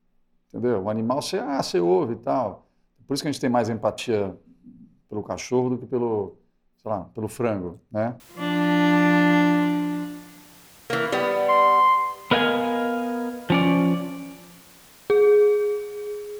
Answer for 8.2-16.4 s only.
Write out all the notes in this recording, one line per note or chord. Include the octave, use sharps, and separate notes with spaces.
F3 D4
E3 A#3
G3 B3
C6
B3 A#4 D#5 F5 G5 G#5
F3 C#4 D5
G#4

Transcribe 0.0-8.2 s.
Entendeu? O animal, você, ah, você ouve e tal. Por isso que a gente tem mais empatia pelo cachorro do que pelo, sei lá, pelo frango, né?